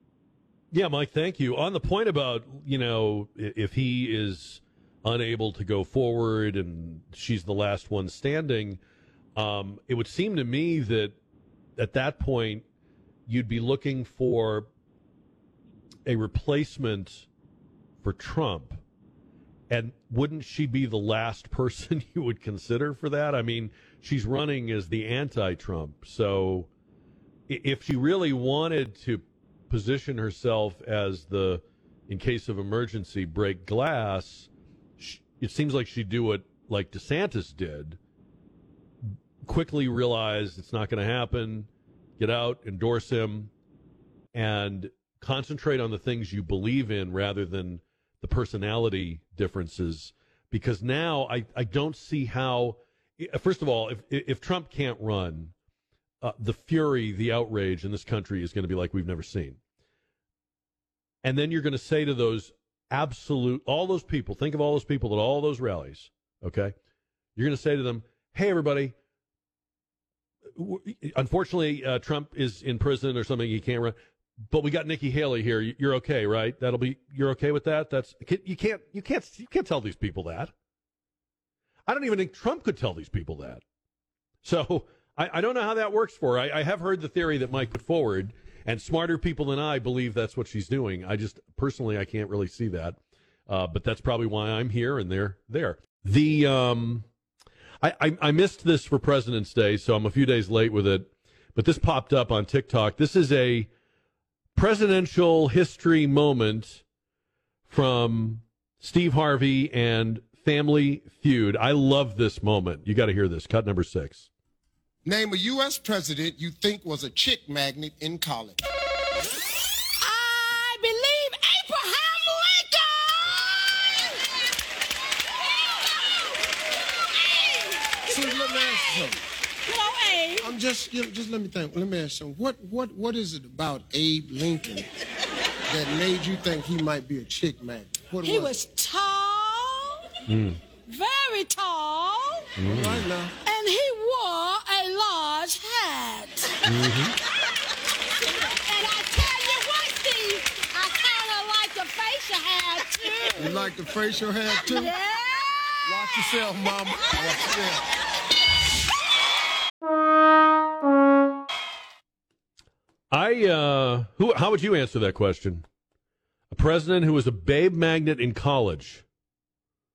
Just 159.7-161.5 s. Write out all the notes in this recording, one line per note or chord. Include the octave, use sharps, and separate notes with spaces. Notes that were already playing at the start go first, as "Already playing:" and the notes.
D#4
C#4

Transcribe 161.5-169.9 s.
I uh, who? How would you answer that question? A president who was a babe magnet in college.